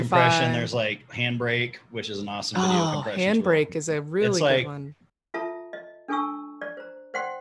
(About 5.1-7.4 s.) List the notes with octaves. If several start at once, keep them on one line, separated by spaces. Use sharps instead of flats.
F4 A4 E5 A5 A#5
D#5
D4 A4 G#5 A5 C#6 E6
D5
C5 A#5
C5 D5 F#5 G5 C6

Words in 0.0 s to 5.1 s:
compression, there's like Handbrake, which is an awesome video Oh, compression. tool. Handbrake is a really like- good one.